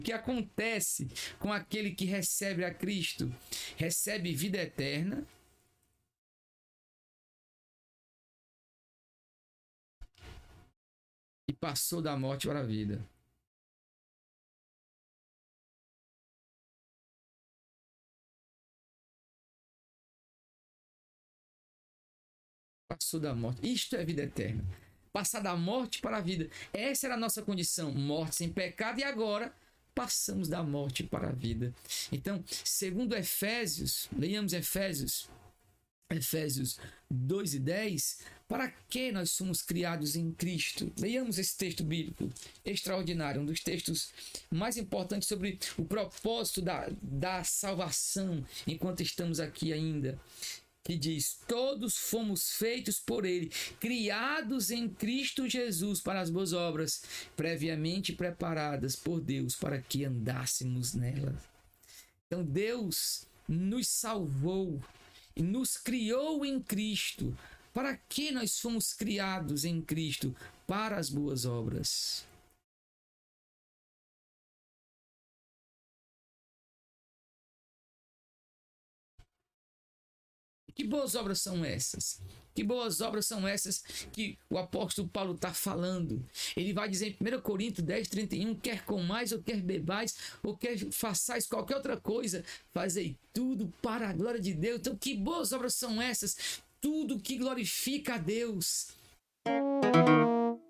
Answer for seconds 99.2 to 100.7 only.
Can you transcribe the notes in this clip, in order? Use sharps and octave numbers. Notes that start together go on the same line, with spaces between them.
A#3 C#4
G#3 B3
E3
D#3
A#3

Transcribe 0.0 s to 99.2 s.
O que acontece com aquele que recebe a Cristo? Recebe vida eterna. E passou da morte para a vida. Passou da morte. Isto é vida eterna. Passar da morte para a vida. Essa era a nossa condição. Morte sem pecado e agora passamos da morte para a vida. Então, segundo Efésios, leiamos Efésios, Efésios 2 e 10, para que nós somos criados em Cristo? Leiamos esse texto bíblico extraordinário, um dos textos mais importantes sobre o propósito da, da salvação enquanto estamos aqui ainda. Que diz: Todos fomos feitos por Ele, criados em Cristo Jesus para as boas obras, previamente preparadas por Deus para que andássemos nelas. Então Deus nos salvou e nos criou em Cristo. Para que nós fomos criados em Cristo? Para as boas obras. Que boas obras são essas? Que boas obras são essas que o apóstolo Paulo está falando? Ele vai dizer em 1 Coríntios 10, 31: quer com mais, ou quer bebais, ou quer façais qualquer outra coisa, fazei tudo para a glória de Deus. Então, que boas obras são essas? Tudo que glorifica a Deus.